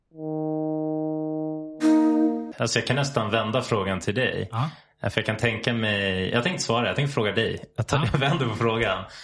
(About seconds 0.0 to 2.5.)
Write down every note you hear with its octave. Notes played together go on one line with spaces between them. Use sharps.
D#3
A#3 D#4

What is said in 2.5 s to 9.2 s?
Alltså jag kan nästan vända frågan till dig. Ja. Eh, För jag kan tänka mig... Jag tänkte svara, jag tänkte fråga dig. Jag, tar, Ja. jag vänder på frågan.